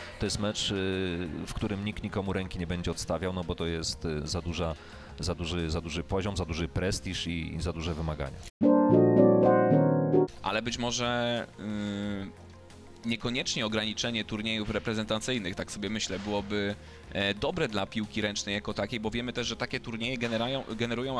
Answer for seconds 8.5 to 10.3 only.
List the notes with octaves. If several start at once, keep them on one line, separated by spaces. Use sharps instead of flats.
G3 A#3 D4 A#4 C5
A#2 F3 D4 F#4 A4 D#5
G3 C4 E4 F#4 C#5 D5
D#4 C5 D#5 F#5
D#3 B3 C#4 A#4 C#5
D4 F#4 G4 A#4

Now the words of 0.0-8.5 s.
to jest mecz, y, w którym nikt nikomu ręki nie będzie odstawiał, no bo to jest y, za duża za duży, za duży poziom, za duży prestiż i, i za duże wymagania.